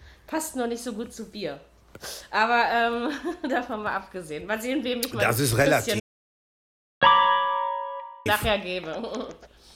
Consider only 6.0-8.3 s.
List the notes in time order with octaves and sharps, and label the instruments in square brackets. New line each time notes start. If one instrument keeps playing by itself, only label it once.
[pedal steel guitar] C#5 A#5 B5 D6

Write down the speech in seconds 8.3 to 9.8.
nachher gebe.